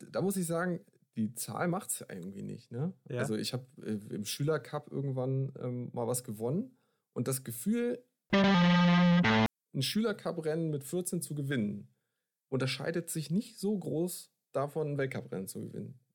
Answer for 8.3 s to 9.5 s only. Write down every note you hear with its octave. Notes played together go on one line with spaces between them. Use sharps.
G3
G3
F3
A2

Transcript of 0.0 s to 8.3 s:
da muss ich sagen, die Zahl macht es irgendwie nicht. Ne? Ja. Also ich habe äh, im Schülercup irgendwann ähm, mal was gewonnen und das Gefühl,